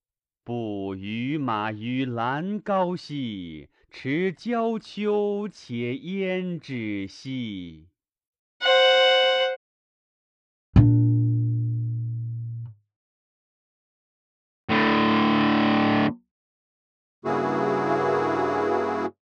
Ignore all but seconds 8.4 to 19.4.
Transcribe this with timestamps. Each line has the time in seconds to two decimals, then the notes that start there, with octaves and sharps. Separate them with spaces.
8.62 C5 F#5
10.76 A#2 D4
14.70 A2 D3
17.25 G2 C#3 A#3 E4 F#4 G#4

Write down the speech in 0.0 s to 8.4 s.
不与马于兰高兮，持交丘且焉止兮。